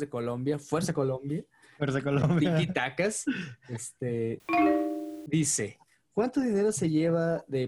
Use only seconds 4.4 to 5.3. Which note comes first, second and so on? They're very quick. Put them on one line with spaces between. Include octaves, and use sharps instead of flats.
E4 F5 D#4 G4 D5